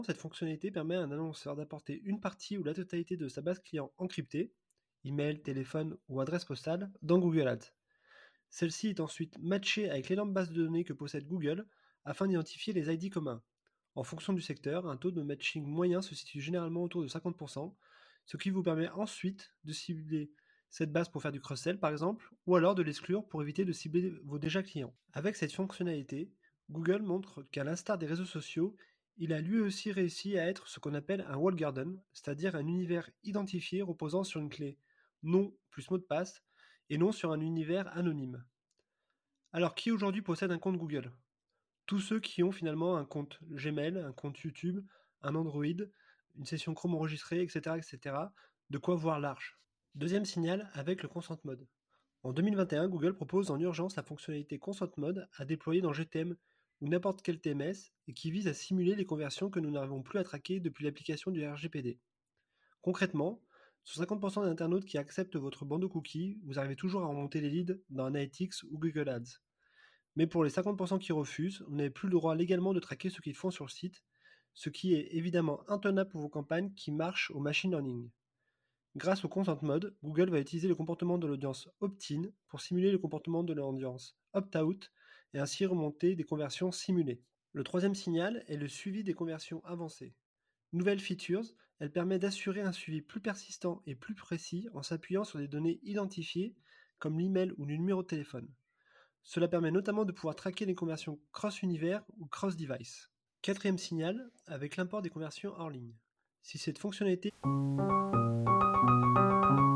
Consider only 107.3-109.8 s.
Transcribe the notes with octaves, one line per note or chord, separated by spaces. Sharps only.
C#3 C#6
G3
C#6
A#2 D#6
G3 C#6
D#6
C#6
B2
D#6
C#6
G3 D#6
C#6
D#6
C#3
C#6